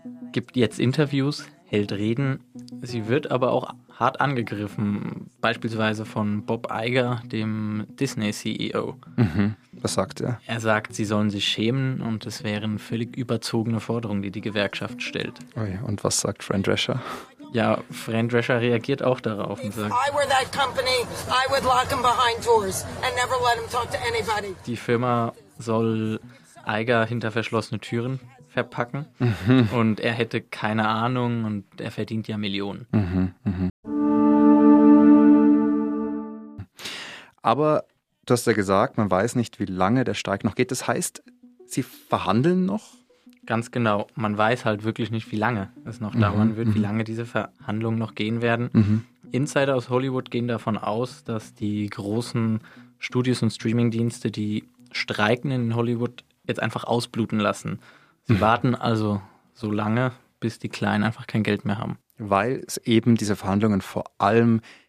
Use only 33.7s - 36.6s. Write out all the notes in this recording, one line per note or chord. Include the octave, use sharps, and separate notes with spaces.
A3 D4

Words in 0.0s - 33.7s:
gibt jetzt Interviews, hält Reden. Sie wird aber auch hart angegriffen, beispielsweise von Bob Iger, dem Disney-CEO. Was sagt er? Er sagt, sie sollen sich schämen und es wären völlig überzogene Forderungen, die die Gewerkschaft stellt. Ui, und was sagt Fran Drescher? Ja, Fran Drescher reagiert auch darauf und sagt, company, die Firma soll Eiger hinter verschlossene Türen verpacken und er hätte keine Ahnung und er verdient ja Millionen.